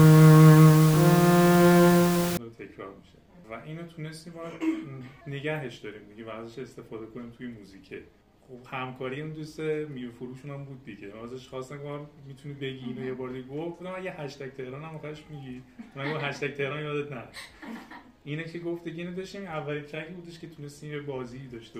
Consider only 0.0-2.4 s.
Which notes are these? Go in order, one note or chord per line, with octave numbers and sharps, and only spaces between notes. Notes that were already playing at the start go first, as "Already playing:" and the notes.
Already playing: D#3
F3